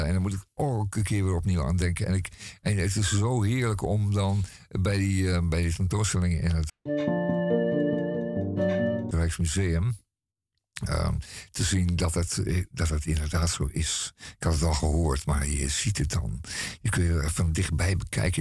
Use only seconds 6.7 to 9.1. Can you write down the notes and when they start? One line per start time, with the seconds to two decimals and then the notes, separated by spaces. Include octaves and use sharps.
6.85 D3 D5
7.07 F3
7.29 F3
7.50 A#3
7.72 D3
7.92 F3
8.14 A#3
8.36 G2
8.57 F#3 D5
8.78 A#2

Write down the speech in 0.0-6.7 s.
En daar moet ik elke keer weer opnieuw aan denken. En, ik, en het is zo heerlijk om dan bij die, eh, bij die tentoonstellingen in het